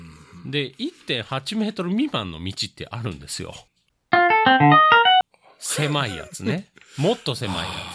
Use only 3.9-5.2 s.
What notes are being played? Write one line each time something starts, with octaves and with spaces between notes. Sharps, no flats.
F4
A4
C4
D3
D#5
A#4
F#5